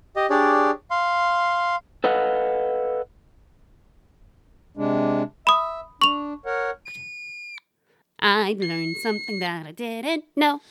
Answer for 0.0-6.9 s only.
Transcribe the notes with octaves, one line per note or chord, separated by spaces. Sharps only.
G4 D#5
D4 G4 G#4 C#5 D5
F5 C6
A4 B4 D#5 F5 F#5
C3 G#3 D4
E5 B5 D#6
D4 C#6 F7
A#4 C#5 F#5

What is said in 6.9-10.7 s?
I learned something that I didn't know.